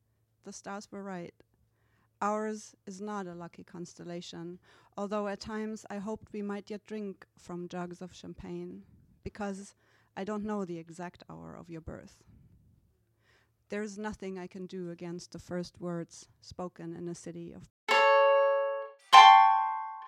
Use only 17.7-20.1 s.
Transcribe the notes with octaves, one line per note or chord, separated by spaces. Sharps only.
A4 C#5
G5 A5 C6 C#6